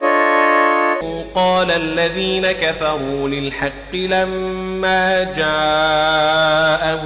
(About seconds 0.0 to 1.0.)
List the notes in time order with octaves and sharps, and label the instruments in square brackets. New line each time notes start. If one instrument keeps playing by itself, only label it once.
[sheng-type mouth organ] D4 F4 A4 C#5 D#5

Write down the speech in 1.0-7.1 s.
قال الذين كفروا للحق لما جاءهم